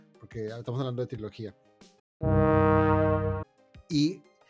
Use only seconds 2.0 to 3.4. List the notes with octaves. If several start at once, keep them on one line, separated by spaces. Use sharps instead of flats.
C2 G2 D#3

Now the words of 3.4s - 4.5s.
Y